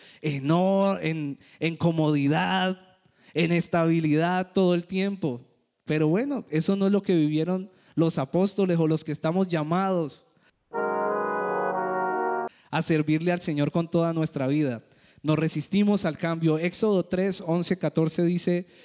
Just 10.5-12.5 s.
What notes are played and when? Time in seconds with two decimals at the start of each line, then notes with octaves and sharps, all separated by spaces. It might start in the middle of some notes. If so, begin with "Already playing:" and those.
10.73 F#2 D#3 G#3 F#4 A#4
11.06 G#4 B4
11.40 D#2 C#3 F#3 A#3
11.73 F#4 A#4
12.07 D#2 D#3 A#3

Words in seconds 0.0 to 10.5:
en, en, en comodidad, en estabilidad todo el tiempo. Pero bueno, eso no es lo que vivieron los apóstoles o los que estamos llamados